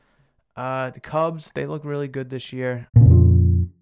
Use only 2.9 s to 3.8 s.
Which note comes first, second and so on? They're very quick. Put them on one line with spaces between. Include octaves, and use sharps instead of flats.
A#2 C#3 F2 F3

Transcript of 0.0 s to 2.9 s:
Uh, the Cubs, they look really good this year.